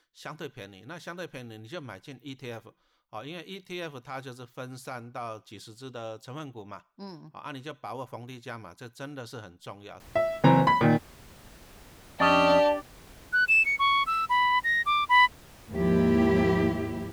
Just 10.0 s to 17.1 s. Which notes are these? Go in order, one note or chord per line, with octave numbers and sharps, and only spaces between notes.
E5
F#1 E3 C4 A#5
B5 B6
A#2 D#3
F2 C#4 D4 G4 D5 D#5 A5
F#6
E7
C#7
C#6
E6
B5
A#6
D6
B5
D#2 G#2 F3 A#3 E4 G4